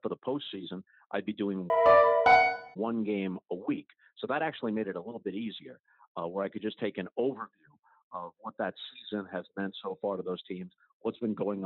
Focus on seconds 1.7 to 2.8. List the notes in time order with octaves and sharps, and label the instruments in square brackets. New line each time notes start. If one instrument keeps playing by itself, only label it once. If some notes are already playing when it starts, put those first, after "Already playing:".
Already playing: [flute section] A#4 E5 B5
[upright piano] D5
F#5